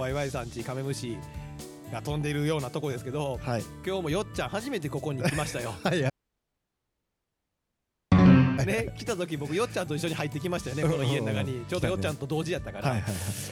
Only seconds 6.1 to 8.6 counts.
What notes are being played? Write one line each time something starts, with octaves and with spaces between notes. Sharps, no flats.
F#2
F#3
C3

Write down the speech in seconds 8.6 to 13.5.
はいね来た時僕よっちゃんと一緒に入ってきましたよねこの家の中うん。うんうんに。ちょうどよっちゃんと同時やったから、はいはいはい。